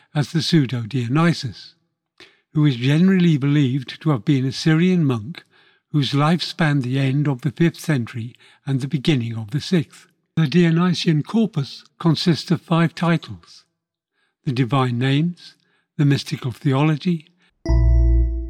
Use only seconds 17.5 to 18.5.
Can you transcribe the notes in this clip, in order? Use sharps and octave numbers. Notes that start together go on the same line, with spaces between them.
A#1 E4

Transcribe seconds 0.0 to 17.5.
as the pseudo Dionysius, who is generally believed to have been a Syrian monk whose life spanned the end of the 5th century and the beginning of the 6th. The Dionysian corpus consists of five titles the divine names, the mystical theology,